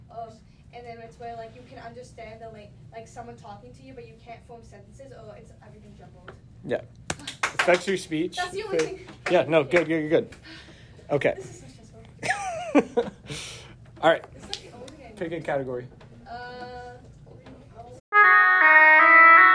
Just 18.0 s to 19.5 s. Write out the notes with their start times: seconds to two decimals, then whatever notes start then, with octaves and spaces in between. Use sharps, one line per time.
18.14 G#4
18.24 F#4
18.62 D#4
19.00 E4
19.38 F#4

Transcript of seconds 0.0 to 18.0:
Um, and then it's where like you can understand the like like someone talking to you, but you can't form sentences or it's everything jumbled. Yeah. Affects your speech. That's the only thing. Yeah. No. Good. Good. Good. Okay. This is so stressful. All right. It's not the only thing. I Pick a category. Uh.